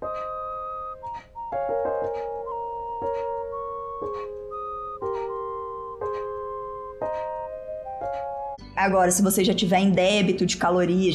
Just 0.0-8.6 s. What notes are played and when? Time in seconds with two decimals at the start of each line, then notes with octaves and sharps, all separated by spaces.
0.02 C5 D#5 D#6
1.02 A#5
1.35 A#5
1.52 C#5 F5 G#5
1.69 A#4 C#5
1.85 C5 D#5
2.02 A#4 C#5
2.46 C6
2.52 A#5
3.02 A#4 C#5
3.52 C#6
4.02 G#4 C5
4.51 D#6
5.01 G4 A#4 C6
5.15 A#5
5.28 C6
6.01 G#4 C5 C6
7.01 C5 D#5 A#5
7.51 D#5
7.67 D#5
7.85 G5
8.01 C#5 F5 G#5